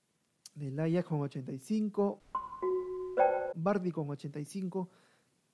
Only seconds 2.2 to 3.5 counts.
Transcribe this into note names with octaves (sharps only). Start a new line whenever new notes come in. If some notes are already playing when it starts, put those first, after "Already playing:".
C6
F#4
B4 C5 D5 G5 A5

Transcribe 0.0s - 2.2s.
del Ajax con 85.